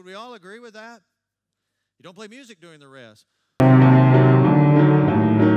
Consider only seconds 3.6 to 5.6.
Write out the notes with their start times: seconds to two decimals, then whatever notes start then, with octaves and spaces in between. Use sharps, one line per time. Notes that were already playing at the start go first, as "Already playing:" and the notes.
Already playing: D#2 C3 D#3 F#3
3.81 D#2
4.13 D#3 F#3
4.44 D#2 D3
4.76 D#3 F#3
5.07 D#2 A2
5.39 D#3 F#3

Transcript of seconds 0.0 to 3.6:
Would we all agree with that? You don't play music during the rest.